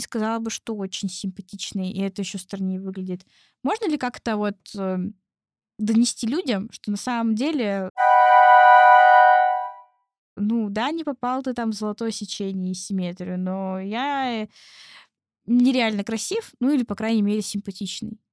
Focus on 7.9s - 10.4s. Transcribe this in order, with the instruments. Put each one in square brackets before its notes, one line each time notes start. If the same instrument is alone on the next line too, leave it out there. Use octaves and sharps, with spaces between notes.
[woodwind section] D#5 F#5 G5 B5